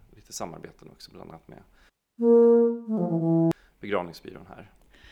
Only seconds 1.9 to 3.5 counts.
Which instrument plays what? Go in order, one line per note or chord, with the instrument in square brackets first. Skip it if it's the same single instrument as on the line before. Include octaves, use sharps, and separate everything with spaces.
[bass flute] A#3
A3
F3
E3
E3